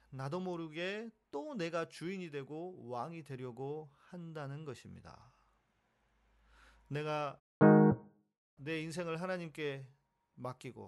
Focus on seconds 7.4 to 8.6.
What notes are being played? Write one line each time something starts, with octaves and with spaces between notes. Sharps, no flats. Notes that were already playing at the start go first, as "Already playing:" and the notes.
D#3 G#3 D#4 F#4